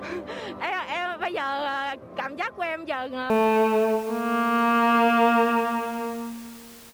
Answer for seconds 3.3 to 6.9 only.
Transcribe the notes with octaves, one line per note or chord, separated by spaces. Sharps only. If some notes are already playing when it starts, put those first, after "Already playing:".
Already playing: A3
A#3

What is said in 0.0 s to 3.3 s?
em, em bây giờ cảm giác của em giờ